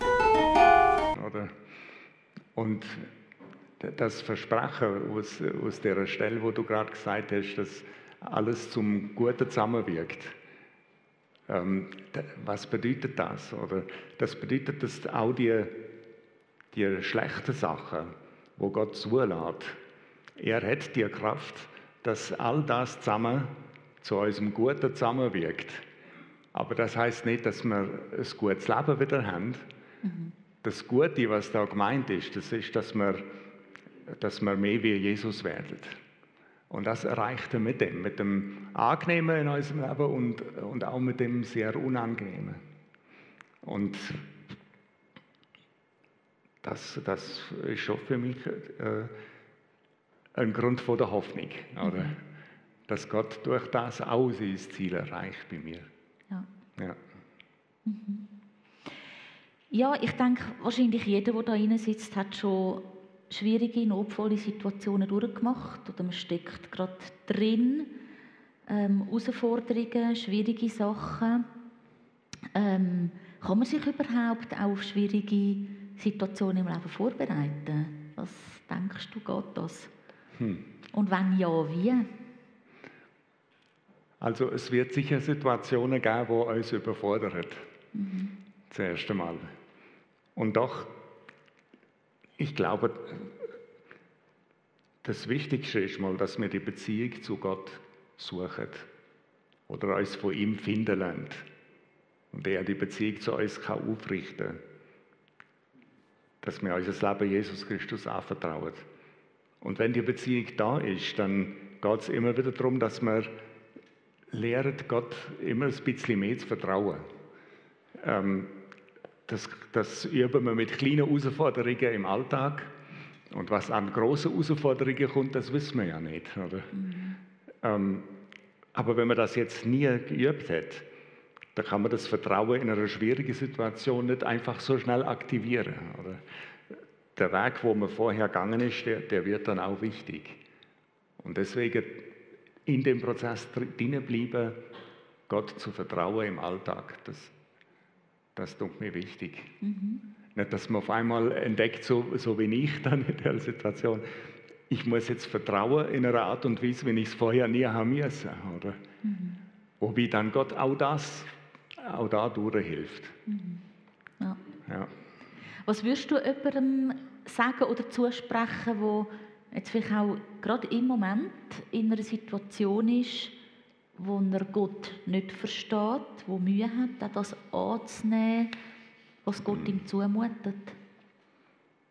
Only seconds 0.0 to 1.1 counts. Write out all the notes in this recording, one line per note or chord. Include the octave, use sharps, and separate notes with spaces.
B4
A4
D#4
F4 G4 G#4 F#5
D#4